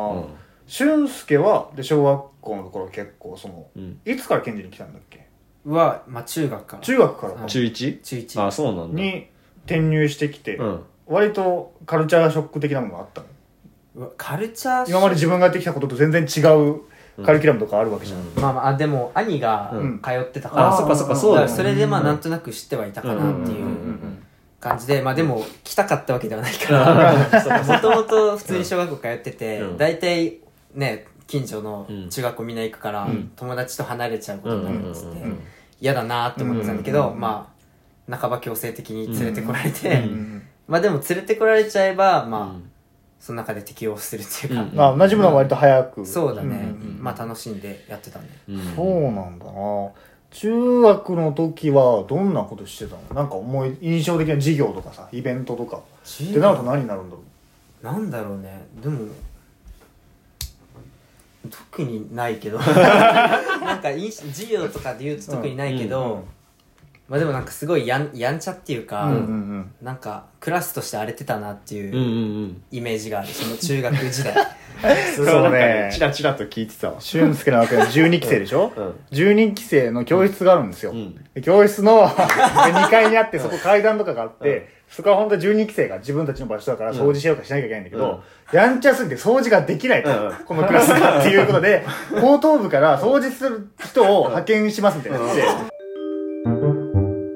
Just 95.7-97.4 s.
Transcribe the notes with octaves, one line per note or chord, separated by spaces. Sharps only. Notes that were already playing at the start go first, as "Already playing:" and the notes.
Already playing: D5
G4
D#4
D#4
D5
A#2 G4
D3 D#4
D#4
G2 D5
G4